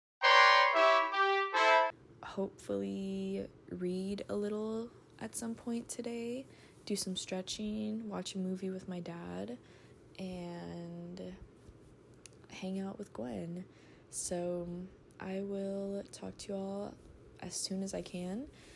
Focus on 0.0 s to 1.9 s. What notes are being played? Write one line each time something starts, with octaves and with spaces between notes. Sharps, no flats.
B4 C#5 D5 G5 A#5 C6
E4 G4 C#5 E5
G4
E4 A4 C5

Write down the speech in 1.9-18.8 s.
hopefully read a little at some point today, do some stretching, watch a movie with my dad, and hang out with Gwen. So I will talk to you all as soon as I can,